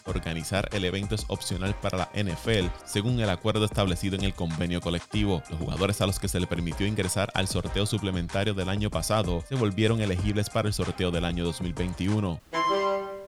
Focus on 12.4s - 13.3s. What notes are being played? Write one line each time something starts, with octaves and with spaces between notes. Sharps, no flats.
E3 C6
G3